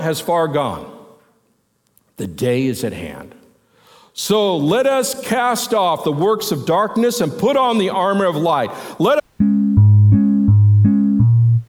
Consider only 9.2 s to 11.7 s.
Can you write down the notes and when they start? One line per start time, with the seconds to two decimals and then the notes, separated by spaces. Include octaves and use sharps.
9.40 G#3 C#4
9.77 G#2
10.12 G#3 C#4
10.48 G#2
10.85 G#3 C#4
11.20 A#2